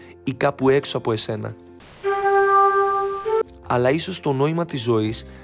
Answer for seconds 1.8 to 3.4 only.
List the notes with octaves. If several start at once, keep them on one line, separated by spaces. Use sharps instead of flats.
G4
A4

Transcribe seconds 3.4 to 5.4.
αλλά ίσως το νόημα της ζωής